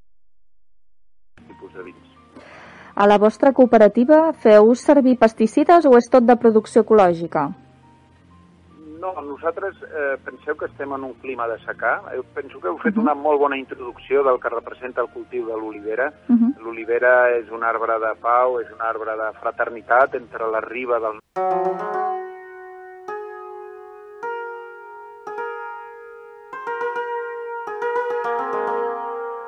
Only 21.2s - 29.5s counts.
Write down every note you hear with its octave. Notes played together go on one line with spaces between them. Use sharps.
F#3
F3
F#3
G#3
F#4
G#4
A#4
G#4
A#4
C5
A#4
A#4
A#4
G#4
A#4
A#4
G#4
A#3
C4
G#3
A#3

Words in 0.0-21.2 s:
tipus de vins. A la vostra cooperativa feu servir pesticides o és tot de producció ecològica? No, nosaltres eh, penseu que estem en un clima de secà. Eh, penso que heu fet una molt bona introducció del que representa el cultiu de l'olivera. Mhm. L'olivera és un arbre de pau, és un arbre de fraternitat entre la riba del